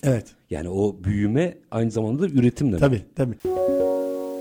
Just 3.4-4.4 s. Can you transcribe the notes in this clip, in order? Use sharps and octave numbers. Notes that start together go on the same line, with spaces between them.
F#4
C#5
C#4
A#4